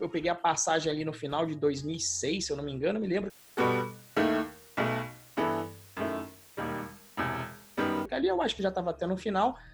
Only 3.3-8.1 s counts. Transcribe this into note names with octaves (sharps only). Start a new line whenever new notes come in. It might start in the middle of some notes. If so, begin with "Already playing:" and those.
B2 G3 B3 F#4 A4
D#2 D#3 A3 E4
B1 B2 A3
G2 E3 B3 E4 A4
F#2 D#3 A3 E4
E1 D#2 D#3 G3
E1 E2 C3
F#2 D#3 G3 B3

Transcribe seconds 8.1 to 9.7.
que ali eu acho que já estava até no final,